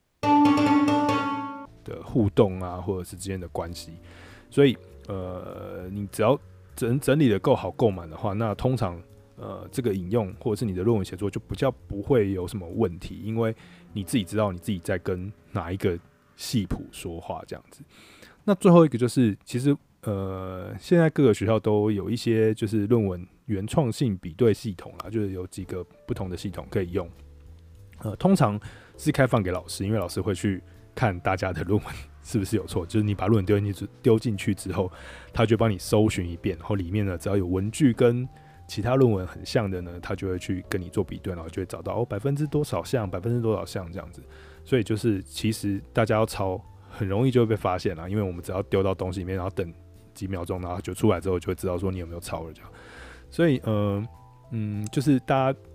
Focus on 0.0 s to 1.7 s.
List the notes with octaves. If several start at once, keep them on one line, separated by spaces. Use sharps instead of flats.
D4
C#4
D4
C#4
D4
C#4